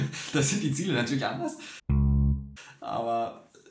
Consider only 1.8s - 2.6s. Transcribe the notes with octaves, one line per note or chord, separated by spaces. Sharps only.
C#2